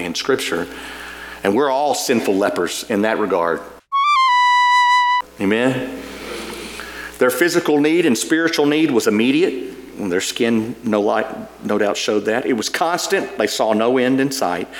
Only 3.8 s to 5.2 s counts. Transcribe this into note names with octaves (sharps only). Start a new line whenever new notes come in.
C#6
D6
C6
B5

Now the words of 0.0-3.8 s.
in Scripture. And we're all sinful lepers in that regard.